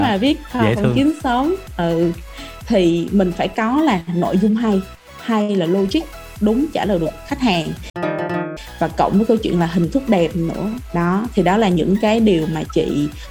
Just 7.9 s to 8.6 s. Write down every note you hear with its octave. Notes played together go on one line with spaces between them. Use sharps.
F3
D#3 G3
F3
D#3 F3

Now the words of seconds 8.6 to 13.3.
Và cộng với câu chuyện là hình thức đẹp nữa. Đó thì đó là những cái điều mà chị